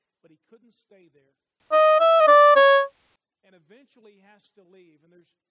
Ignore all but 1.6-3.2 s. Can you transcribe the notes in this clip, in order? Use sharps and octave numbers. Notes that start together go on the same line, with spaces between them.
D#5
E5
D#5
D5
C#5